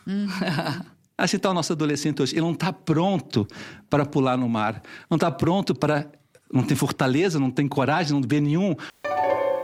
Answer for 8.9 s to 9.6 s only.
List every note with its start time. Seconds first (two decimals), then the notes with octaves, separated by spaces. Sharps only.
9.04 D5
9.11 F#5
9.17 A5
9.23 C#5
9.30 C5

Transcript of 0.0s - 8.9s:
Uhum. Assim está o nosso adolescente hoje. Ele não está pronto para pular no mar. Não está pronto para não tem fortaleza, não tem coragem, não vê nenhum,